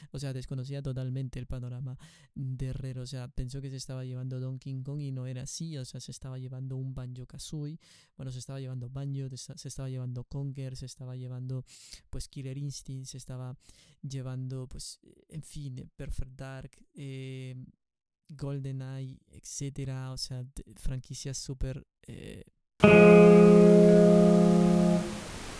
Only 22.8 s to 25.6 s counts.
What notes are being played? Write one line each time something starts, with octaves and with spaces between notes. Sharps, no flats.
F3 G#3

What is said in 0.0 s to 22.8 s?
o sea desconocía totalmente el panorama de Rare o sea pensó que se estaba llevando Donkey Kong y no era así o sea se estaba llevando un Banjo Kazooie bueno se estaba llevando Banjo se estaba llevando Conker se estaba llevando pues Killer Instinct se estaba llevando pues en fin Perfect Dark eh, GoldenEye, etcétera, o sea, franquicias súper eh,